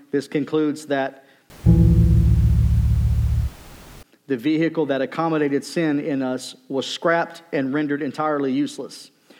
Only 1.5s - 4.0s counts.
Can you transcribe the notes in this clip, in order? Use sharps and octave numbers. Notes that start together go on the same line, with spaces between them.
D1 A#1 E3 F3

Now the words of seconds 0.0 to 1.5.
This concludes that